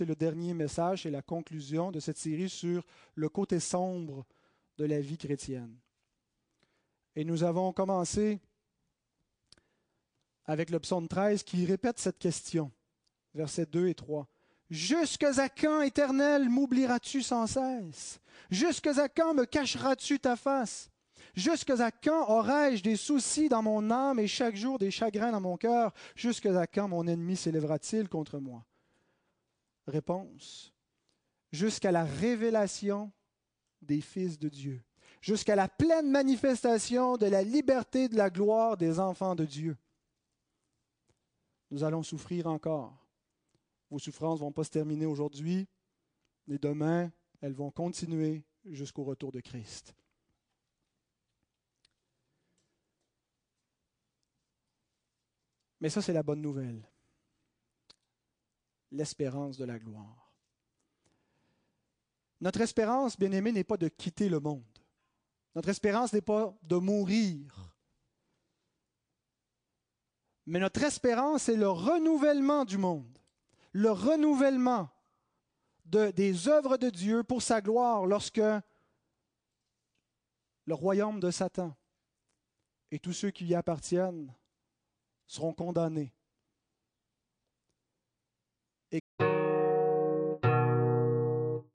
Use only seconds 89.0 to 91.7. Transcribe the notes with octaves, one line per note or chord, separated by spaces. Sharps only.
D#3 F#3
B2 D#3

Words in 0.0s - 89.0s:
le dernier message et la conclusion de cette série sur le côté sombre de la vie chrétienne. Et nous avons commencé avec le psaume 13 qui répète cette question, versets 2 et 3. Jusque à quand, éternel, m'oublieras-tu sans cesse? Jusque à quand me cacheras-tu ta face? Jusque à quand aurai-je des soucis dans mon âme et chaque jour des chagrins dans mon cœur? Jusque à quand mon ennemi s'élèvera-t-il contre moi? Réponse. Jusqu'à la révélation des fils de Dieu, jusqu'à la pleine manifestation de la liberté de la gloire des enfants de Dieu. Nous allons souffrir encore vos souffrances ne vont pas se terminer aujourd'hui, mais demain, elles vont continuer jusqu'au retour de Christ. Mais ça, c'est la bonne nouvelle. L'espérance de la gloire. Notre espérance, bien aimé, n'est pas de quitter le monde. Notre espérance n'est pas de mourir. Mais notre espérance est le renouvellement du monde le renouvellement de, des œuvres de Dieu pour sa gloire lorsque le royaume de Satan et tous ceux qui y appartiennent seront condamnés et